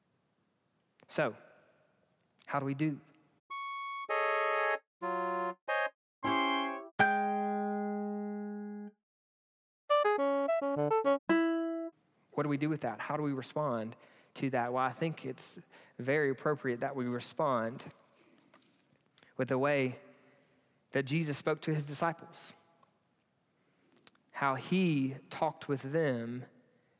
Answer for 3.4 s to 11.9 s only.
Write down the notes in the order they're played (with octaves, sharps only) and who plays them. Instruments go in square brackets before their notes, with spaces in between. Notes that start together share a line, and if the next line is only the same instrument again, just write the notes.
[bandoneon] C#6
G#4 A4 C#5 D#5 G#5
F#3 F4
C5 C#5 D#5 G#5 C6
[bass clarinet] C#4 [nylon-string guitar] E4 G4 [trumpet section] C5 C#5 G5 [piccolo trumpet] C6
[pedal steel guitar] G#3 G5 G6
[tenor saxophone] D5
G#4
C#4
E5
C#4
D3
A4
C#4
[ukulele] E4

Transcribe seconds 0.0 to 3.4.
So, how do we do?